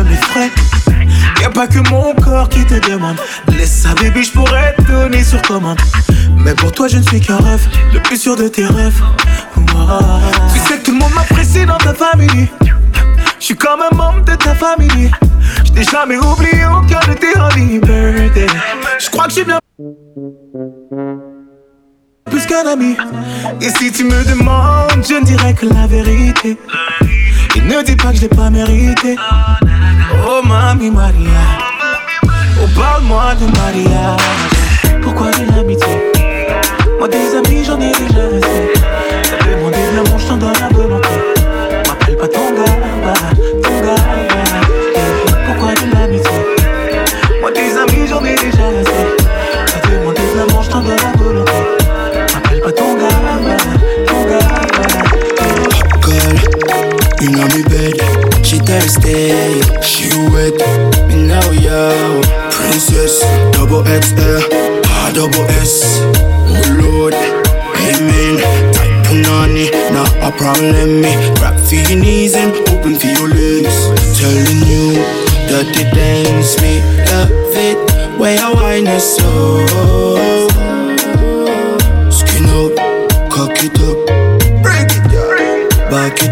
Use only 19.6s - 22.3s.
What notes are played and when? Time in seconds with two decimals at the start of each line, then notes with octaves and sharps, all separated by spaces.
19.79 D3
20.16 C#3
20.54 C3
20.91 C#3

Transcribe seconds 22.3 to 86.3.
plus qu'un ami. Et si tu me demandes, je ne dirais que la vérité. Et Ne dis pas que je l'ai pas mérité. Oh, mamie Maria. Oh, parle-moi de mariage. Pourquoi de l'amitié? Moi, des amis, j'en ai déjà assez. T'as demandé de l'amour, je t'en donne la volonté. M'appelle pas ton gars, ton gars. On me bed, she thirsty, she wet. Me now, yo, princess, double XL, ah, double S. Oh Lord, amen. Tight punani, not a problem. Me grab for your knees and open for your legs. Telling you that it dance me, love it. Where I wine is so. Skin out, cock it up,